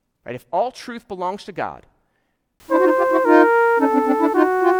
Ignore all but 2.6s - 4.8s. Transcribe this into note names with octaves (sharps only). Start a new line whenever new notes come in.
D4 E4 C5
F#4
D#4 F4
F4 G4
E4 F#4
D#4 F4 A#4
C#4 D#4 A4
C4 D4
C4 D4
D4 E4
D#4 F4 F#4
F4 G4